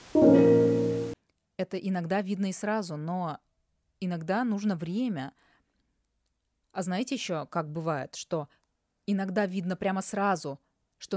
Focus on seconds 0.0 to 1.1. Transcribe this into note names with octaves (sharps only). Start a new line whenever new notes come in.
D#4
A#2 F3 A#3 C#4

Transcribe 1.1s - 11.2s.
Это иногда видно и сразу, но иногда нужно время. А знаете еще, как бывает, что иногда видно прямо сразу– что